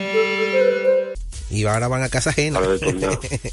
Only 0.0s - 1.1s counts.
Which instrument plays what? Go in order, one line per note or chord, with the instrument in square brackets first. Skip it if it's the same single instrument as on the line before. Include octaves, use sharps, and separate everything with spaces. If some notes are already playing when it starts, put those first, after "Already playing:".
Already playing: [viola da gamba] G3
[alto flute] A4
A4
C5
B4
C5